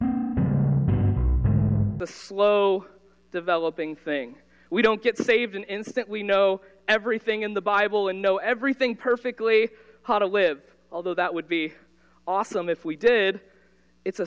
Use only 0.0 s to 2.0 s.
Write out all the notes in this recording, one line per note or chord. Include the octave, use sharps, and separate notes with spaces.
A#3 C4
C#3 F3 G3 G#3
G#1 G2 B2
B1
G#2 D3 G#3 A3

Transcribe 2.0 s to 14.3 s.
a slow developing thing. We don't get saved and instantly know everything in the Bible and know everything perfectly how to live, although that would be awesome if we did. It's a